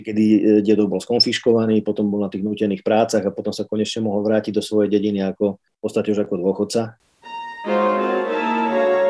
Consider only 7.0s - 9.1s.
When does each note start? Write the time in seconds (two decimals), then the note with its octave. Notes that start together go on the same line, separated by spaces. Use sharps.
7.24 A#5
7.64 G#3 D#4 F4 F#4 C5 C#5
7.97 C4 F#4 G#4 A#4 C#5 A5
8.27 A#3 D#4 E4 A#4 E5 A5
8.69 D3 G#3 F#4 C#5 F5 A#5